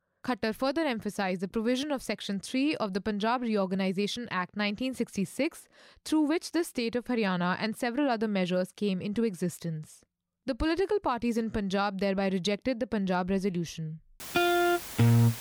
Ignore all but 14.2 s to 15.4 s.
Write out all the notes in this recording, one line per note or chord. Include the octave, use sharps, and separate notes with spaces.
F4
A#2